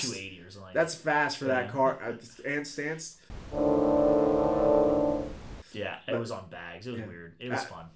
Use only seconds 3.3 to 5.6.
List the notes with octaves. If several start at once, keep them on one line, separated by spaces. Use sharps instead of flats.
A2 D3 D#3 D4 C5 D5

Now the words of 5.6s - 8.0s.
yeah, it was on bags. It was Yeah. weird. It was Uh, fun.